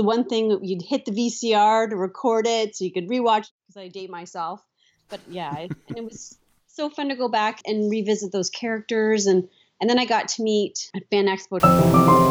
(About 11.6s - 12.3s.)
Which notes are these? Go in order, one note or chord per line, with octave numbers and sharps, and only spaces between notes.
F2 E6
C3 E3
F2 D6
C3 E3 C6